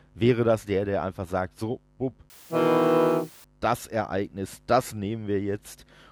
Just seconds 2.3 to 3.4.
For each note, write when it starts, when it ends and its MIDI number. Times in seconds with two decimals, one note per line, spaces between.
2.52 3.19 47
2.52 3.19 51
2.52 3.19 52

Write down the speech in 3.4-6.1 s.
das Ereignis, das nehmen wir jetzt.